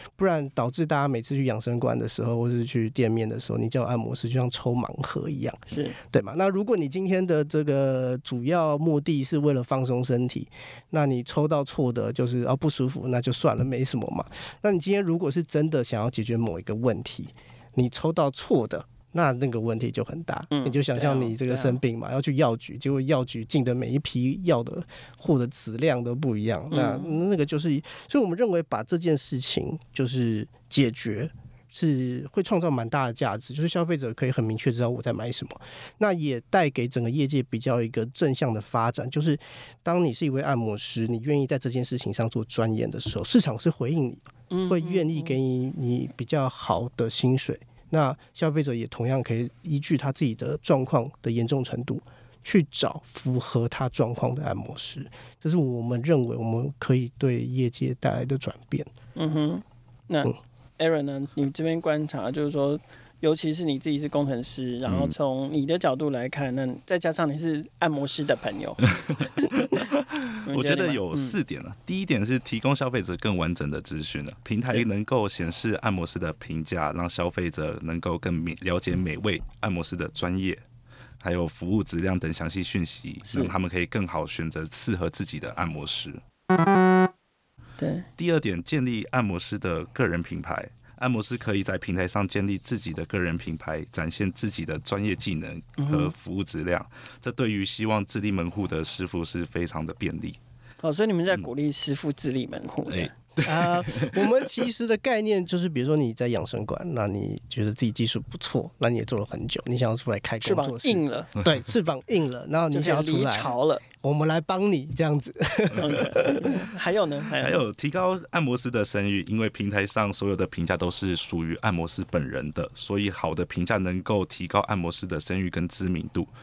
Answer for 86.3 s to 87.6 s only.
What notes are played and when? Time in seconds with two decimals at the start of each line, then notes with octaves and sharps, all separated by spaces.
86.50 F#3
86.58 E3
86.66 G3
86.75 F#3